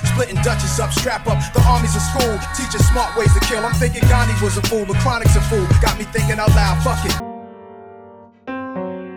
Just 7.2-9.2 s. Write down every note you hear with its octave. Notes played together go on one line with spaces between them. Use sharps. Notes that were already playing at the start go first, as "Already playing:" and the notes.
Already playing: G3 A3 A#3
C4
F#3